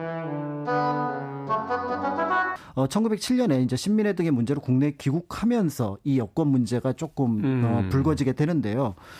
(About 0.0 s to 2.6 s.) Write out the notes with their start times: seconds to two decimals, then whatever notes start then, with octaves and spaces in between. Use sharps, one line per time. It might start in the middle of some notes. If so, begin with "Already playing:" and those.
Already playing: E3
0.26 D3
0.67 D3 B3
1.08 C#3
1.48 F#2 A3
1.69 B3
1.89 G2 B3
2.03 C#4
2.17 E4
2.30 F#4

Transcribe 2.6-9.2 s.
어 1907년에 이제 신민회 등의 문제로 국내에 귀국하면서 이 여권 문제가 조금 음. 어 불거지게 되는데요.